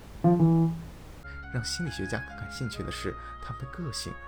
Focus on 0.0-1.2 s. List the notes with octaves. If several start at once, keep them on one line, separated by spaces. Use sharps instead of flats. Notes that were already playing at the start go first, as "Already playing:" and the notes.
F3
E3